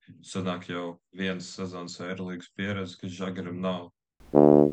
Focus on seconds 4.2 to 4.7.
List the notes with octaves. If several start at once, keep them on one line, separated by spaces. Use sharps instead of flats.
D2